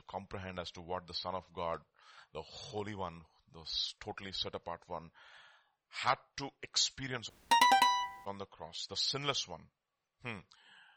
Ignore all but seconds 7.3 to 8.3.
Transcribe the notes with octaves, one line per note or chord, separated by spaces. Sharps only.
A#5
B5
G5
B5